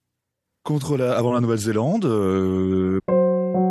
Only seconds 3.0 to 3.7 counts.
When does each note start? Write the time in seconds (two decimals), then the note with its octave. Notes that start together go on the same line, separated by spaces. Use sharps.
3.08 F#3 C5
3.54 F#3